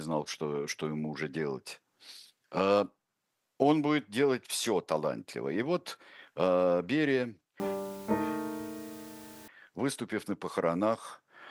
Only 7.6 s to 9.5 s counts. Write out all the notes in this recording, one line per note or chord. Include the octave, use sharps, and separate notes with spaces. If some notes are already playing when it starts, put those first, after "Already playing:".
Already playing: G3 D4 G4
A3 D#4 A#4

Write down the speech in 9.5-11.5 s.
выступив на похоронах,